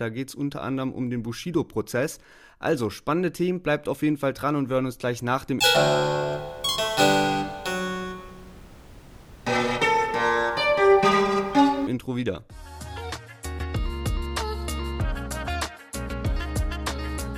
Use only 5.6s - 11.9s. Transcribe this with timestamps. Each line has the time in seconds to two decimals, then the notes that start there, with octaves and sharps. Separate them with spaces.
5.61 A#4 B4 G#5 A5
5.75 D2 A2 D3
6.64 C6 C#6
6.78 A3
6.97 D3 G3 B3 D4
7.66 F#3
9.46 A#2
9.81 A4
10.14 A#2
10.57 D5
10.77 G4
11.03 G3
11.55 C#4